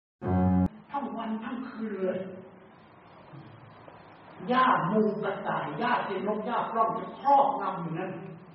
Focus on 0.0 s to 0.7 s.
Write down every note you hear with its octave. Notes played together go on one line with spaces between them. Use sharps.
F#2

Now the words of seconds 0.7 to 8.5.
ทั้งวันทั้งคืนเลยหญ้ามูกระต่ายหญ้าเจนกหญ้าปล้องจะครอบงำอยู่นั้น